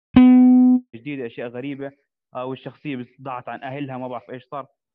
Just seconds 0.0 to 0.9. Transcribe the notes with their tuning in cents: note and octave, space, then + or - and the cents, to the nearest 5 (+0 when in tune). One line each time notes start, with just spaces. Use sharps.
B3 +35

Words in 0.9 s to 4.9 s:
جديدة أشياء غريبة أو الشخصيه ضاعت عن أهلها ما بعرف إيش صار